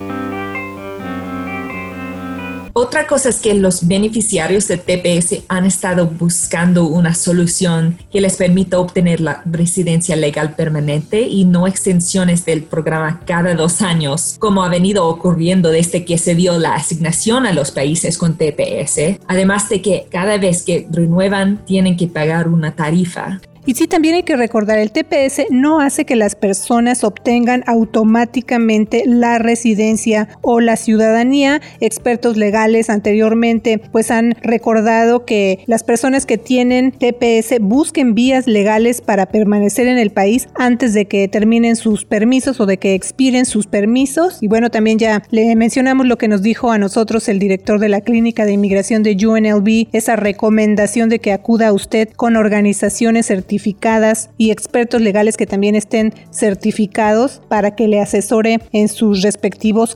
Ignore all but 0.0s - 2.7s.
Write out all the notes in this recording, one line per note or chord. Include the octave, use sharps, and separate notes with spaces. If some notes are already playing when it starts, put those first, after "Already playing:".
Already playing: G2
C4
G4
C5
G3
F#2 C4
C4
G4
F#2 C5
C4
C4
B4